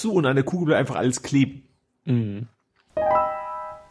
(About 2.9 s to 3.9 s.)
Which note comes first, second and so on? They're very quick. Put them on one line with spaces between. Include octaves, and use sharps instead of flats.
D#5 G#5 G5 B5 E6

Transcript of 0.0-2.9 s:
du und an der Kugel bleibt einfach alles kleben. Mhm